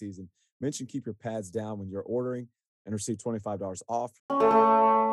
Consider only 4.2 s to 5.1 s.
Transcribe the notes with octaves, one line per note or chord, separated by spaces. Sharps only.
C#4
A3
A3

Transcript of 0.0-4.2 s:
season, mention keep your pads down when you're ordering and receive $25 off